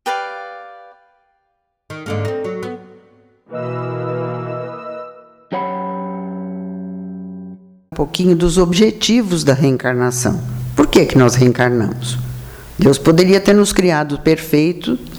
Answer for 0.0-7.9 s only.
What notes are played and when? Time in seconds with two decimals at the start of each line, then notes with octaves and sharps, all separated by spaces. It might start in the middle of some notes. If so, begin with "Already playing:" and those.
0.06 G4 B4 D5 F5
1.90 D#3
2.06 G#2 D3 A#3
2.25 C4 D#4
2.44 F#3
2.63 B3
3.51 B2 E3 A#3 B4 D#5 E6
5.52 F#2 G4 C#5 F#5 B5